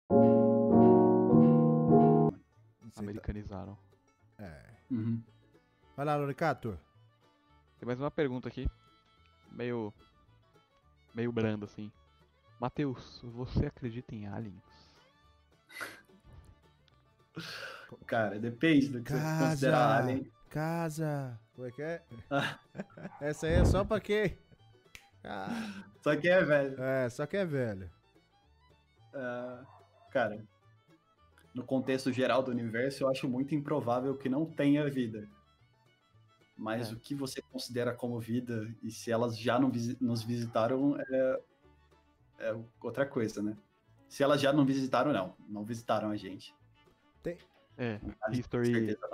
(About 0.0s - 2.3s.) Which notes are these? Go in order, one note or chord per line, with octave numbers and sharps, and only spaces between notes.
A#2 G#3 C#4 F4
A#2 F#3 A#3 D#4 F#4
D#3 A#3 F4 B4
D#3 A#3 F4 G#4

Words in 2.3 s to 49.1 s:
né? Americanizaram. É. Uhum. Vai lá, Loricato. Tem mais uma pergunta aqui. Meio. meio brando assim. Matheus, você acredita em aliens? Cara, depende do que casa, você considerar alien. Casa! Como é que é? Essa aí é só pra quê? Ah. Só que é velho. É, só que é velho. Uh, cara, no contexto geral do universo, eu acho muito improvável que não tenha vida mas é. o que você considera como vida e se elas já não nos visitaram é, é, outra coisa, né? Se elas já não visitaram, não. Não visitaram a gente. Tem... É, history